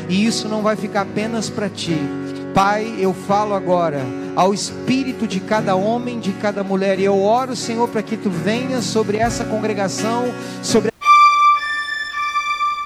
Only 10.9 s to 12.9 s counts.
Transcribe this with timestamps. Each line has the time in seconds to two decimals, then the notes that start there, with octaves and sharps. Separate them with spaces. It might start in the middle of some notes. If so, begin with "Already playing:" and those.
11.03 D6
11.58 A6
12.14 D6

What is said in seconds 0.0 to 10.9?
e isso não vai ficar apenas para ti. Pai, eu falo agora ao espírito de cada homem, de cada mulher. E eu oro, Senhor, para que tu venhas sobre essa congregação, sobre